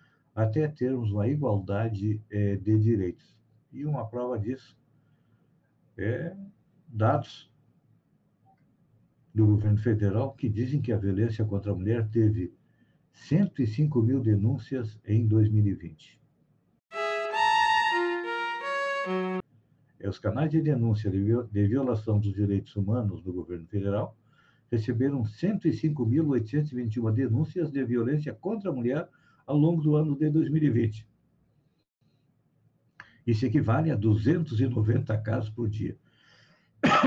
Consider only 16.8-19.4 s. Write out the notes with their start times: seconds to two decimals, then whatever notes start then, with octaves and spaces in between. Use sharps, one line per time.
16.93 G#4 E5
17.32 A5 A#5
17.92 F4
18.25 A#4
18.63 C#5
19.07 F#3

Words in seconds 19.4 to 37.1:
é, os canais de denúncia de violação dos direitos humanos do governo federal receberam 105.821 denúncias de violência contra a mulher ao longo do ano de 2020. Isso equivale a 290 casos por dia.